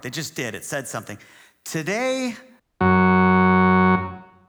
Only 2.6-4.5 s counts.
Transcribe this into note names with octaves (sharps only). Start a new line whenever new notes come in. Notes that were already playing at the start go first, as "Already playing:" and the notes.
F#2 F#3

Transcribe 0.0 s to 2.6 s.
It just did, it said something. Today,